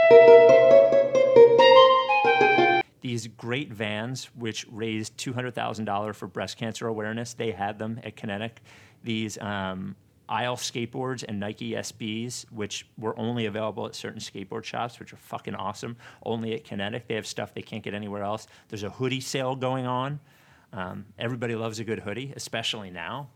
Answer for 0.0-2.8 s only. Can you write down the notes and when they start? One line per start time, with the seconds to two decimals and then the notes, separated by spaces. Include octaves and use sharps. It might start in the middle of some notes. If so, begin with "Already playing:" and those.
Already playing: E5
0.11 A#4
0.28 A#4
0.49 C5
0.71 C#5
0.92 C#5
1.15 C5
1.36 A#4
1.58 C5 A#5
1.75 C6
2.08 G#5
2.24 A#4 G5
2.41 G#4
2.58 F4